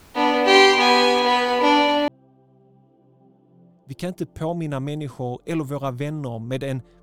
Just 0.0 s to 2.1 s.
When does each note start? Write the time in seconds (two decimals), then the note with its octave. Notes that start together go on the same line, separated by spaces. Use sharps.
0.15 B3 D4
0.45 G4 C6
0.79 B3 G#5
1.23 B3 B4
1.61 D4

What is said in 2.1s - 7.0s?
Vi kan inte påminna människor eller våra vänner med en